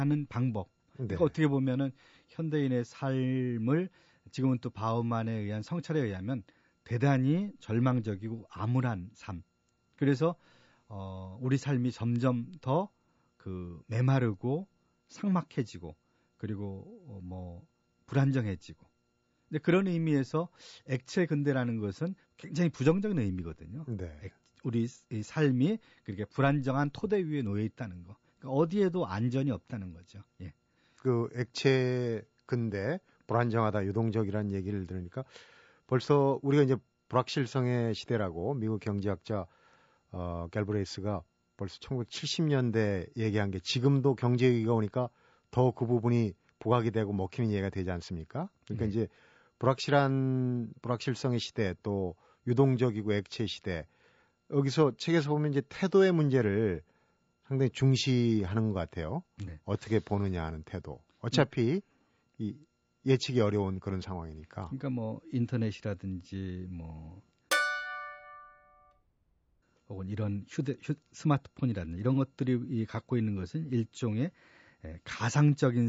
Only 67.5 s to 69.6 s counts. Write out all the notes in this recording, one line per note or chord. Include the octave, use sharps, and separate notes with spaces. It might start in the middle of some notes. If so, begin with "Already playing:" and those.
D5 F#5